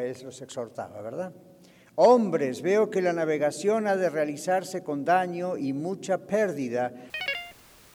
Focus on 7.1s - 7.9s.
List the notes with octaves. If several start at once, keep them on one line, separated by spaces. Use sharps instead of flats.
D#5
F#5
C#5
F5